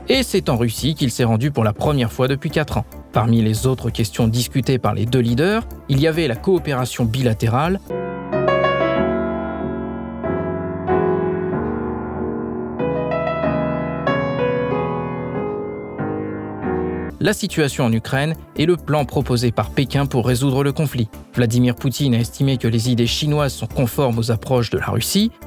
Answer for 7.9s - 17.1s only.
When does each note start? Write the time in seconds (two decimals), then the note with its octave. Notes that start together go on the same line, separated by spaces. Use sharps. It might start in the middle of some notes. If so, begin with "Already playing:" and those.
Already playing: C#2 C#3 F#3 B4
8.32 C#2 C#3 F#3 D#5
8.48 C#5
8.64 C#5
8.80 E4
8.96 D#2 C#3 F#3
9.60 D#2 C#3 F#3
10.24 G#1 F#2 E3 G#3 E4
10.87 G#1 F#2 E3 G#3 F#4
11.52 E1 D#2 D#3 G#3
12.15 E1 D#2 D#3 G#3
12.79 D#2 C#3 E3 G#3 B4
12.96 D#5
13.11 E5
13.27 E5
13.43 D#2 C#3 E3 G#3 D#5
14.07 E1 E2 C#3 G#3 C#5
14.39 B4
14.71 E1 E2 C#3 G#3 G#4
15.34 G#1 G#2 D#3 G#3 G#4
15.98 G#1 G#2 D#3 G#3
16.62 E2 D#3 F#3